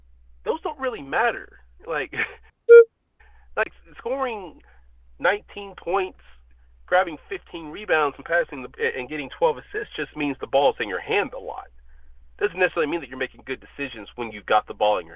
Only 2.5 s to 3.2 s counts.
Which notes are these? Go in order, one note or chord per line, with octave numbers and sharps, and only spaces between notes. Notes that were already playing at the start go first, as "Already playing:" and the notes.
A#4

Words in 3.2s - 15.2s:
like scoring 19 points grabbing 15 rebounds and passing the, and getting 12 assists just means the ball's in your hand a lot. Doesn't necessarily mean that you're making good decisions when you've got the ball in your